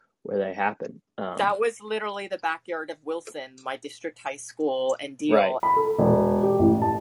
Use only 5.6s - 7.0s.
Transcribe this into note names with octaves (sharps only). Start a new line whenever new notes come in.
B5
A4
E1
G4
A1
A5